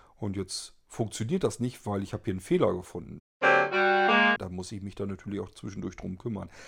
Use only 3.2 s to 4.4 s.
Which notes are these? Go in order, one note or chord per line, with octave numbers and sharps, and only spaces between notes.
D3 F#3 A#3 C4 G4 D5
G3 F#4
G#3 A#3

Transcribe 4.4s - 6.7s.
Da muss ich mich dann natürlich auch zwischendurch drum kümmern.